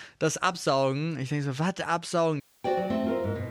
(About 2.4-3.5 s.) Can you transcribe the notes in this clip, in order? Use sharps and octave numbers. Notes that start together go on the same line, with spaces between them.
F#4 C5 D5 G5
F#3
A3 C4
F4 A#4 C5
G#2
B2